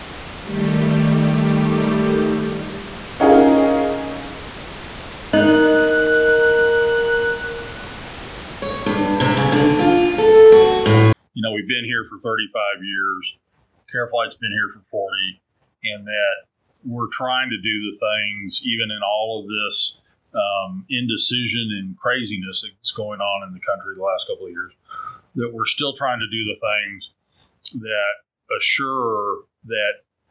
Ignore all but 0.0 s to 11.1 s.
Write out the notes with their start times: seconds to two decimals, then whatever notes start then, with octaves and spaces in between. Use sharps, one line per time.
0.42 D#3 G3 A3 G4
3.20 C#4 D#4 F4 G#4 A#4
5.33 D#4 A#4 D#5 F#6
8.62 C#5
8.86 G2
9.20 C3
9.37 C#3
9.52 D3
9.79 F4
10.18 A4
10.52 F#4
10.86 A2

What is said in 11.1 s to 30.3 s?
you know we've been here for 35 years, CareFlight's been here for 40, and that we're trying to do the things even in all of this um, indecision and craziness that's going on in the country the last couple of years that we're still trying to do the things that assure that